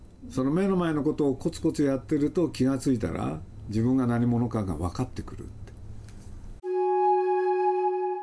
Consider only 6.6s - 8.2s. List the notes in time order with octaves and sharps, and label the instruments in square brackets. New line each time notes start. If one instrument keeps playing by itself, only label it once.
[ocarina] F#4 [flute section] G#5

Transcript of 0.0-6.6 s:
その目の前のことをコツコツやってると気が付いたら自分が何者かが分かってくるって。